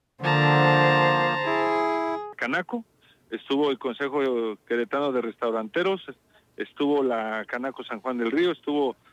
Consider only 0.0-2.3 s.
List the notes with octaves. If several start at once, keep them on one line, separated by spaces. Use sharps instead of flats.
D3 F3 A#3 C5 A5 A#5
E4 G#4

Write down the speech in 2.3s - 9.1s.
Canaco. Estuvo el Consejo Queretano de Restauranteros, estuvo la Canaco San Juan del Río, estuvo